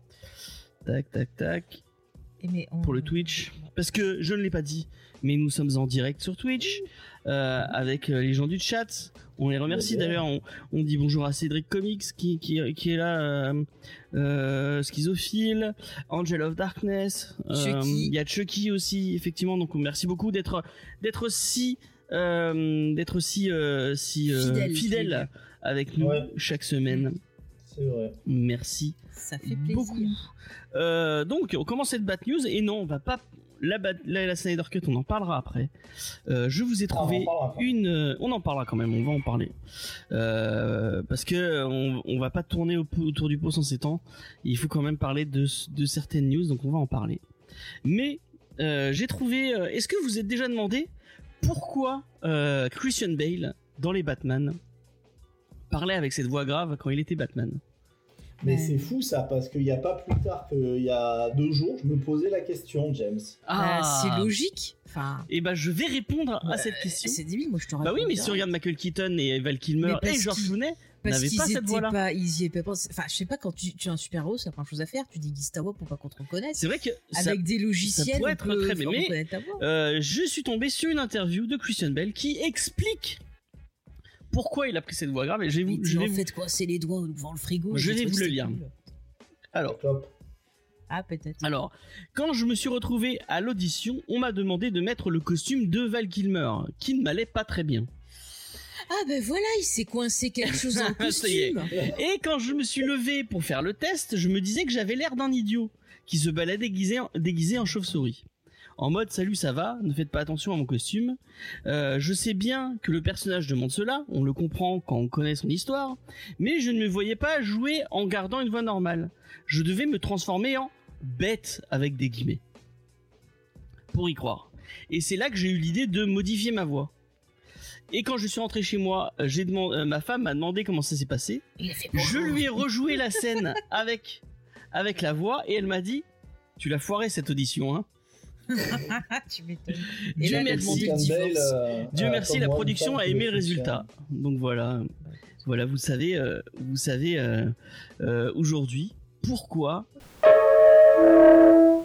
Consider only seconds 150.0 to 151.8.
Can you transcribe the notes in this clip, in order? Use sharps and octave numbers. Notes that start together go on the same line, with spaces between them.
A4 C#5 D#5
E4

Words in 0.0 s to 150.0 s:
Tac, tac, tac. Et mais on- Pour le Twitch, parce que je ne l'ai pas dit, mais nous sommes en direct sur Twitch euh, avec euh, les gens du chat. On les remercie d'ailleurs. On, on dit bonjour à Cédric Comics qui qui, qui est là, euh, euh, Schizophile, Angel of Darkness. euh. Il y a Chucky aussi, effectivement. Donc merci beaucoup d'être d'être si euh, d'être si euh, si euh, Fidèle. fidèle avec nous Ouais. chaque semaine. C'est vrai. Merci Ça fait plaisir. beaucoup. Euh, donc, on commence cette bad news et non, on va pas la bad- la, la Snyder Cut, on en parlera après. Euh, je vous ai Ah, on trouvé après. une, euh, on en parlera quand même, on va en parler euh, parce que on, on va pas tourner au- autour du pot sans s'étendre. Il faut quand même parler de, de certaines news, donc on va en parler. Mais euh, j'ai trouvé. euh, Est-ce que vous êtes déjà demandé pourquoi euh, Christian Bale dans les Batman parlait avec cette voix grave quand il était Batman? Mais Ouais. c'est fou ça, parce qu'il n'y a pas plus tard qu'il y a deux jours, je me posais la question, James. Ah, c'est logique. Enfin, Et ben je vais répondre à cette question. c'est débile. Moi je te Bah oui, mais si on regarde Michael Keaton et Val Kilmer Mais et George Clooney, Parce qu'ils pas cette voix-là. pas, ils y étaient pas. Enfin, je sais pas quand tu, tu es un super héros, c'est la première chose à faire. Tu dis Gustavo pour pas qu'on te reconnaisse. c'est vrai que ça, Avec des logiciels, pourrait on être peut très bien, mais- reconnaître ta voix. euh, je suis tombé sur une interview de Christian Bell qui explique pourquoi il a pris cette voix grave et je vais vous, tu je vais en vous- fait quoi C'est les doigts devant le frigo. Je vais vous le lire. cool. alors. Ah peut-être. alors quand je me suis retrouvé à l'audition, on m'a demandé de mettre le costume de Val Kilmer qui ne m'allait pas très bien. Ah ben voilà, il s'est coincé quelque chose dans le Ça y est. costume. Et quand je me suis levé pour faire le test, je me disais que j'avais l'air d'un idiot qui se baladait déguisé en, déguisé en chauve-souris. En mode salut ça va, ne faites pas attention à mon costume. Euh, je sais bien que le personnage demande cela, on le comprend quand on connaît son histoire, mais je ne me voyais pas jouer en gardant une voix normale. Je devais me transformer en bête avec des guillemets. Pour y croire. Et c'est là que j'ai eu l'idée de modifier ma voix. Et quand je suis rentré chez moi, j'ai demandé, euh, ma femme m'a demandé comment ça s'est passé. Je lui ai rejoué la scène avec avec la voix et elle m'a dit tu l'as foiré cette audition hein. Tu m'étonnes. Et Dieu là, merci. euh, Dieu merci la production a aimé le résultat. Donc voilà voilà vous savez euh, vous savez euh, euh, aujourd'hui pourquoi